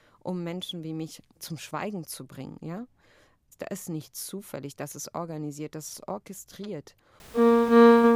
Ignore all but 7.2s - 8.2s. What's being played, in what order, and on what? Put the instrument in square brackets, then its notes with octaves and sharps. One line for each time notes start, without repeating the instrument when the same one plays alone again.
[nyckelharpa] A#3
A#3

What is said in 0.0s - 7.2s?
um Menschen wie mich zum Schweigen zu bringen, ja? Da ist nichts zufällig, das ist organisiert, das ist orchestriert.